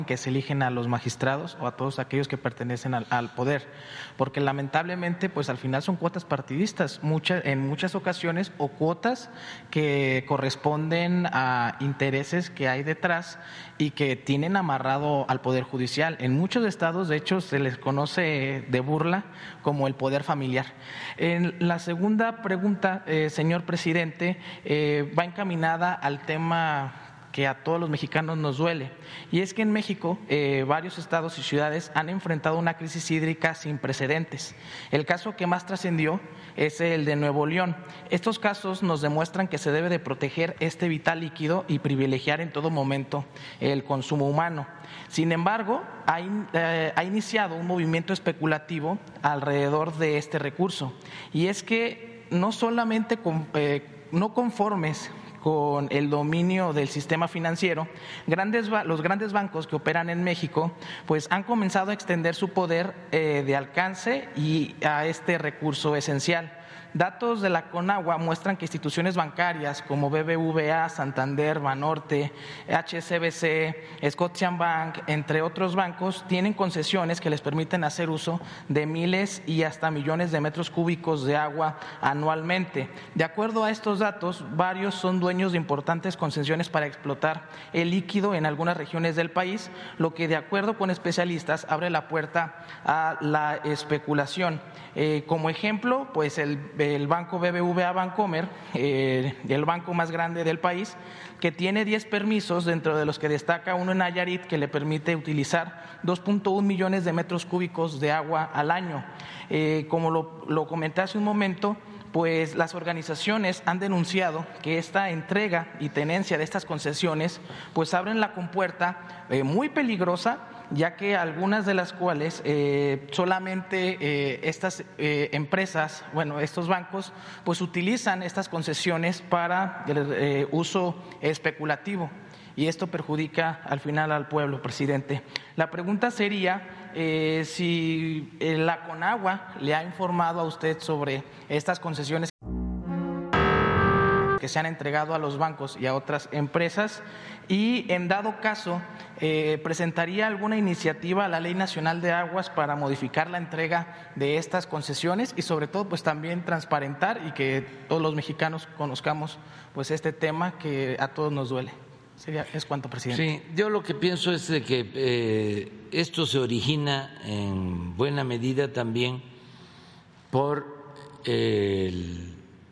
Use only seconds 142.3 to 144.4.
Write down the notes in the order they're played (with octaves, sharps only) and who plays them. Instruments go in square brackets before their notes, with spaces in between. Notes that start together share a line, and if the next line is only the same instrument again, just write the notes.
[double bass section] B1
F3 C#4
[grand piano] D#1 [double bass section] D2 A2 A3
[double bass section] F#1 A2 [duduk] G4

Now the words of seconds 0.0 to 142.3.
que se eligen a los magistrados o a todos aquellos que pertenecen al, poder, porque lamentablemente, pues al final son cuotas partidistas, muchas, en muchas ocasiones, o cuotas que corresponden a intereses que hay detrás y que tienen amarrado al Poder Judicial. En muchos estados, de hecho, se les conoce de burla como el poder familiar. En la segunda pregunta, eh, señor presidente, eh, va encaminada al tema que a todos los mexicanos nos duele. Y es que en México eh, varios estados y ciudades han enfrentado una crisis hídrica sin precedentes. El caso que más trascendió es el de Nuevo León. Estos casos nos demuestran que se debe de proteger este vital líquido y privilegiar en todo momento el consumo humano. Sin embargo, ha, eh, ha iniciado un movimiento especulativo alrededor de este recurso. Y es que no solamente con, no conformes con el dominio del sistema financiero, grandes, los grandes bancos que operan en México pues han comenzado a extender su poder eh, de alcance y a este recurso esencial. Datos de la Conagua muestran que instituciones bancarias como BBVA, Santander, Banorte, HSBC, Scotiabank, entre otros bancos, tienen concesiones que les permiten hacer uso de miles y hasta millones de metros cúbicos de agua anualmente. De acuerdo a estos datos, varios son dueños de importantes concesiones para explotar el líquido en algunas regiones del país, lo que de acuerdo con especialistas abre la puerta a la especulación. Eh, como ejemplo, pues el el banco BBVA Bancomer, eh, el banco más grande del país, que tiene 10 permisos, dentro de los que destaca uno en Nayarit, que le permite utilizar 2.1 millones de metros cúbicos de agua al año. Eh, como lo, lo comenté hace un momento, pues las organizaciones han denunciado que esta entrega y tenencia de estas concesiones pues abren la compuerta eh, muy peligrosa ya que algunas de las cuales eh, solamente eh, estas eh, empresas, bueno, estos bancos, pues utilizan estas concesiones para uso especulativo y esto perjudica al final al pueblo, presidente. La pregunta sería si la Conagua le ha informado a usted sobre estas concesiones